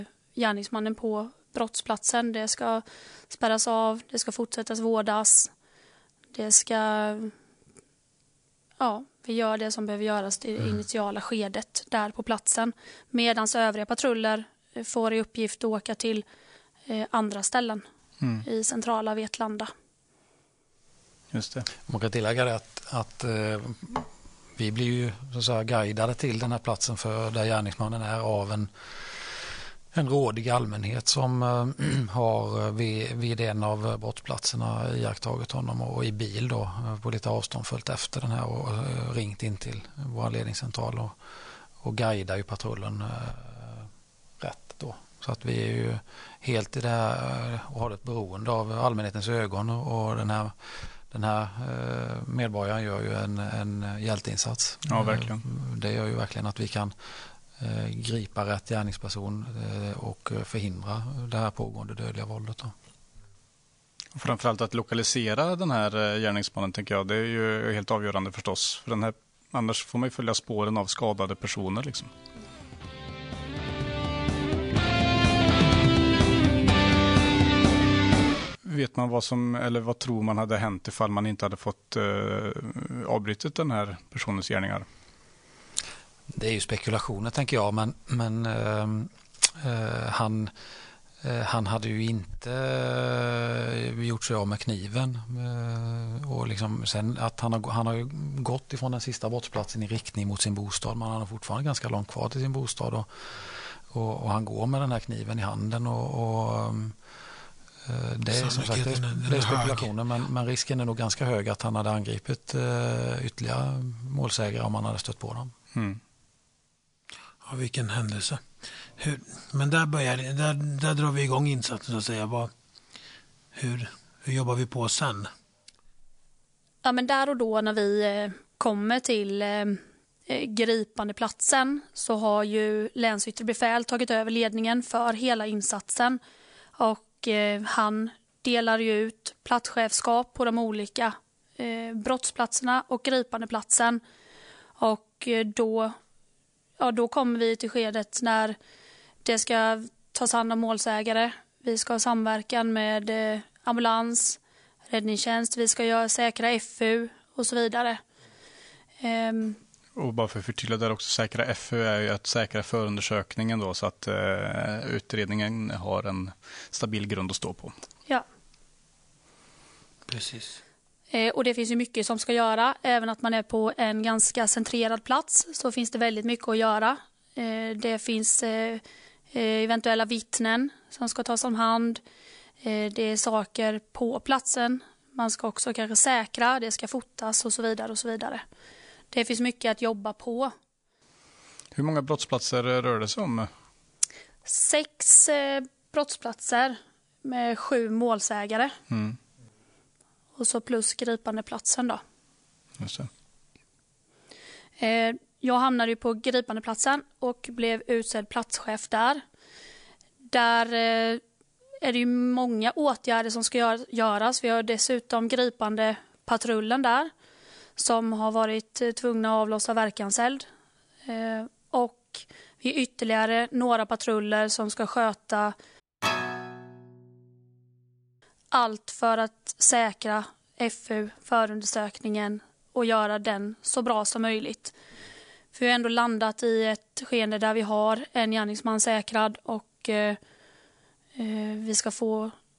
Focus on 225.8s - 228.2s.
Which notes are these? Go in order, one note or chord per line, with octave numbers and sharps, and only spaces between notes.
B2 F#3 B3 E5 G#5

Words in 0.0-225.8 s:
gärningsmannen på brottsplatsen. Det ska spärras av, det ska fortsättas vårdas. Det ska ja, vi gör det som behöver göras i det mm. initiala skedet där på platsen. Medan övriga patruller eh, får i uppgift att åka till eh, andra ställen mm. i centrala Vetlanda. Just det. Man kan tillägga det att, att eh, vi blir ju så att säga, guidade till den här platsen för där gärningsmannen är av en en rådig allmänhet som äh, har eh, vid, vid, en av brottsplatserna iakttagit honom och i bil då eh, på lite avstånd följt efter den här och ringt in till vår ledningscentral och, och guidar ju patrullen äh, rätt då. Så att vi är ju helt i det här och har ett beroende av allmänhetens ögon och den här den här medborgaren gör ju en, en hjälteinsats. Ja, verkligen. Det gör ju verkligen att vi kan Eh, gripa rätt gärningsperson eh, och förhindra det här pågående dödliga våldet. Då. Framförallt att lokalisera den här eh, gärningsmannen tänker jag, det är ju helt avgörande förstås. För den här, annars får man ju följa spåren av skadade personer. Liksom. Vet man vad som, eller vad tror man hade hänt ifall man inte hade fått eh, avbrutit den här personens gärningar? Det är ju spekulationer tänker jag, men, men ehm, eh, han, eh, han hade ju inte eh, gjort sig av med kniven. Eh, och liksom sen att han har, han har ju gått ifrån den sista brottsplatsen i riktning mot sin bostad, men han har fortfarande ganska långt kvar till sin bostad. Och, och, och han går med den här kniven i handen och, och ehm, det är som sagt det är, det är spekulationer men, men, risken är nog ganska hög att han hade angripit uh, ytterligare målsägare om han hade stött på dem. Mm. Ja, vilken händelse. Hur, men där, börjar, där, där drar vi igång insatsen så att säga. Vad, hur, hur jobbar vi på sen? Ja, men där och då när vi eh, kommer till eh, eh, gripande platsen så har ju länsyttre befäl tagit över ledningen för hela insatsen och eh, han delar ju ut platschefskap på de olika eh, brottsplatserna och gripandeplatsen och eh, då ja, då kommer vi till skedet när det ska tas hand om målsägare. Vi ska ha samverkan med eh, ambulans, räddningstjänst, vi ska göra säkra FU och så vidare. Ehm, och bara för att förtydliga där också, säkra FU är ju att säkra förundersökningen då så att uh, utredningen har en stabil grund att stå på. Ja. Precis. Eh, och det finns ju mycket som ska göra. Även att man är på en ganska centrerad plats så finns det väldigt mycket att göra. Eh, det finns eh, eventuella vittnen som ska tas om hand. Det är saker på platsen. Man ska också kanske säkra, det ska fotas och så vidare och så vidare. Det finns mycket att jobba på. Hur många brottsplatser rör det sig om? Sex brottsplatser med sju målsägare. Mm. Och så plus gripandeplatsen då. Just det. Eh, jag hamnade ju på gripandeplatsen och blev utsedd platschef där. Där eh, är det ju många åtgärder som ska göras. Vi har dessutom gripande patrullen där som har varit eh, tvungna att avlossa verkanseld. Eh, och vi är ytterligare några patruller som ska sköta